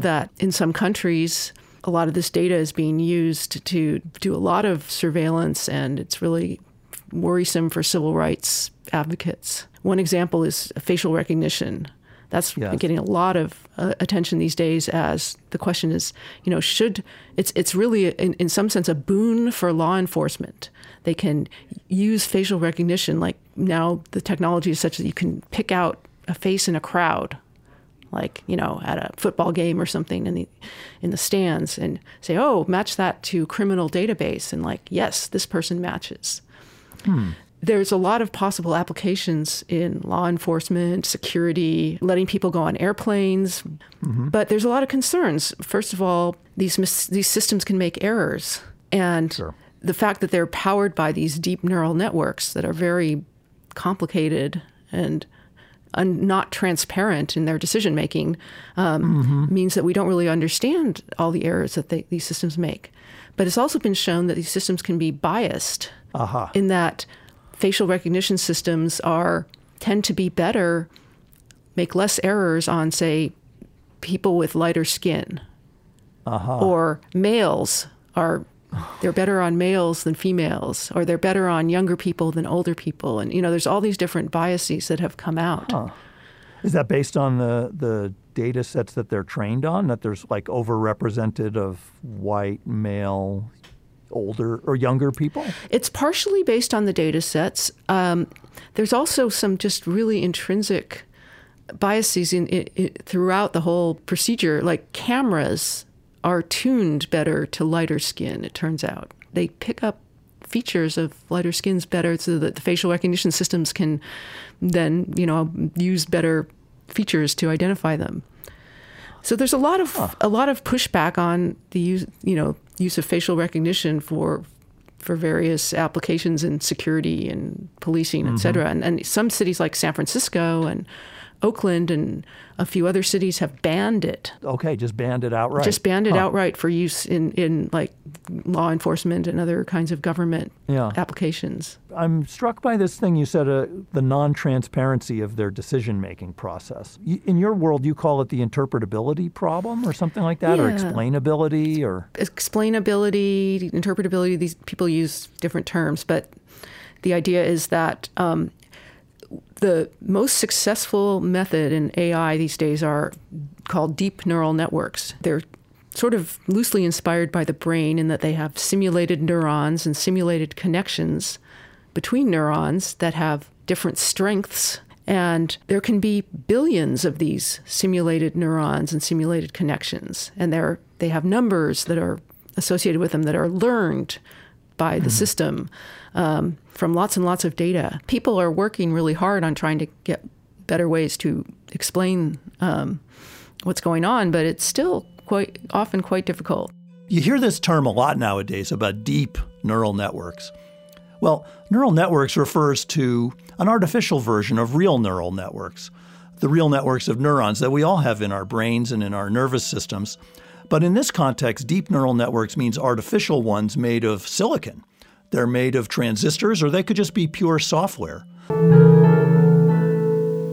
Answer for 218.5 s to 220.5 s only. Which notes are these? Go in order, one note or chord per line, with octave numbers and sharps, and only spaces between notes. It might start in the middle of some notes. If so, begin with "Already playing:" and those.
Already playing: E3 A4
C#3 G#4 A#4
E3 A4
A#4
A4
B3
A3 A4 B4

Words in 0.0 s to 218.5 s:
that in some countries, a lot of this data is being used to do a lot of surveillance, and it's really worrisome for civil rights advocates. One example is facial recognition. That's Yes. getting a lot of uh, attention these days. As the question is, you know, should it's it's really in, in some sense a boon for law enforcement. They can use facial recognition. Like now, the technology is such that you can pick out a face in a crowd like you know at a football game or something in the in the stands and say oh match that to criminal database and like yes this person matches there's a lot of possible applications in law enforcement security letting people go on airplanes but there's a lot of concerns first of all these mis- these systems can make errors and Sure. the fact that they're powered by these deep neural networks that are very complicated and un- not transparent in their decision making um, means that we don't really understand all the errors that they, these systems make. But it's also been shown that these systems can be biased Aha. in that facial recognition systems are tend to be better, make less errors on, say, people with lighter skin, uh-huh. or males are they're better on males than females, or they're better on younger people than older people, and you know, there's all these different biases that have come out. Is that based on the the data sets that they're trained on? That there's like overrepresented of white male, older or younger people? It's partially based on the data sets. Um, there's also some just really intrinsic biases in, i i throughout the whole procedure. Like cameras are tuned better to lighter skin. It turns out they pick up features of lighter skins better, so that the facial recognition systems can then you know use better features to identify them. So there's a lot of a lot of pushback on the use, you know, use of facial recognition for for various applications in security and policing, et mm-hmm. cetera. And, and some cities like San Francisco and Oakland and a few other cities have banned it. Okay, just banned it outright. Just banned it Huh. outright for use in, in like law enforcement and other kinds of government Yeah. applications. I'm struck by this thing you said, uh, the non-transparency of their decision-making process. In your world, you call it the interpretability problem, or something like that, or explainability, or explainability, interpretability, these people use different terms, but the idea is that um, the most successful method in AI these days are called deep neural networks. They're sort of loosely inspired by the brain in that they have simulated neurons and simulated connections between neurons that have different strengths. And there can be billions of these simulated neurons and simulated connections. And they're, they have numbers that are associated with them that are learned by the mm-hmm. system um, from lots and lots of data. People are working really hard on trying to get better ways to explain um, what's going on, but it's still quite often quite difficult. You hear this term a lot nowadays about deep neural networks. Well, neural networks refers to an artificial version of real neural networks, the real networks of neurons that we all have in our brains and in our nervous systems. But in this context, deep neural networks means artificial ones made of silicon. They're made of transistors, or they could just be pure software.